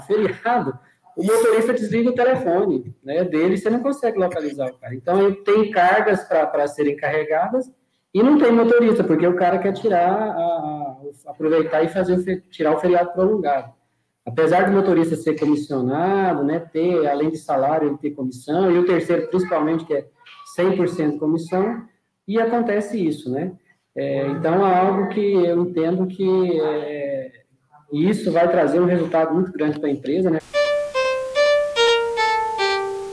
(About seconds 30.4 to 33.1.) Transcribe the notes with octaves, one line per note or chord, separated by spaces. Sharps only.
D5
C5
D5
A#4
A4
G4